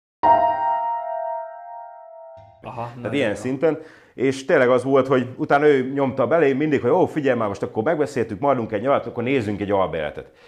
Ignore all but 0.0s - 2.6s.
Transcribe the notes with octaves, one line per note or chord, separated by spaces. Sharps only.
E5 F5 G5 A#5